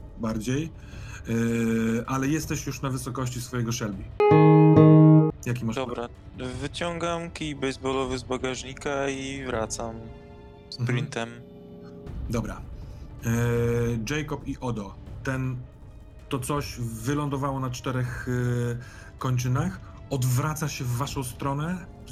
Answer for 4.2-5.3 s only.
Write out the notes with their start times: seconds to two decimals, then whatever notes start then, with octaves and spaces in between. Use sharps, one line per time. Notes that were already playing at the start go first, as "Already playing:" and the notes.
Already playing: G#4
4.31 D#3
4.76 D#3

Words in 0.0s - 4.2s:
bardziej, yy, ale jesteś już na wysokości swojego Shelby.